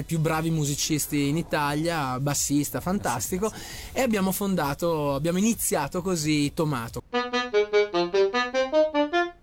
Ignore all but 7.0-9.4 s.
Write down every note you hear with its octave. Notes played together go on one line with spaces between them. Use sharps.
B3
B3
G#3
G#3
F3
G3
B3
C4
D#4
D4
F4